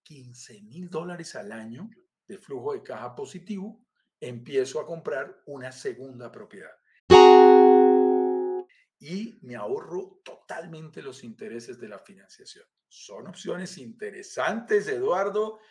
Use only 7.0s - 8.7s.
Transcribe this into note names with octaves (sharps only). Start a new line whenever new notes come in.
C4 F#4 G#4 F#5 A#5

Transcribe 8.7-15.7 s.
y me ahorro totalmente los intereses de la financiación. Son opciones interesantes, Eduardo,